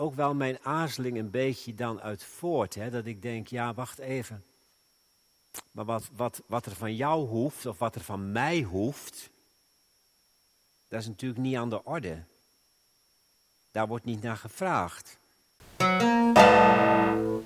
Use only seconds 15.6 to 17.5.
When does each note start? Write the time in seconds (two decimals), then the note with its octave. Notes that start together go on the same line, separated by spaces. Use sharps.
15.80 F#3
16.00 A#3
16.36 C2 A2 B4 D#5 F5 A5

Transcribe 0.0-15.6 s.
ook wel mijn aarzeling een beetje dan uit voort. Hè? Dat ik denk, ja, wacht even. Maar wat, wat, wat er van jou hoeft, of wat er van mij hoeft, dat is natuurlijk niet aan de orde. Daar wordt niet naar gevraagd.